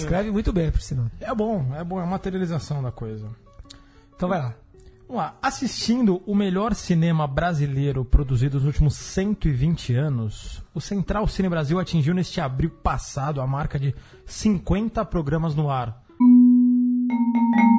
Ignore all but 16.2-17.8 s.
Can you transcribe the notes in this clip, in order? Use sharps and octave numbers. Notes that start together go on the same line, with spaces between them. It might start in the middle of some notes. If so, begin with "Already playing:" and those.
Already playing: B3
A#3
A#3
G#3
A#3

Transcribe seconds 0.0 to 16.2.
Escreve muito bem, por sinal. É bom, é bom, é a materialização da coisa. Então vai lá. Vamos lá. Assistindo o melhor cinema brasileiro produzido nos últimos 120 anos, o Central Cine Brasil atingiu neste abril passado a marca de 50 programas no ar.